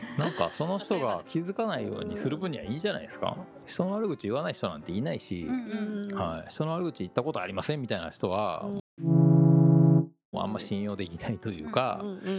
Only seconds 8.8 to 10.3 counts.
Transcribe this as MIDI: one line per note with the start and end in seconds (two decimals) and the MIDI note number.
9.00 9.98 49
9.00 9.98 52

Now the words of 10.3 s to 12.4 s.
もうあんま信用できないというかうん、う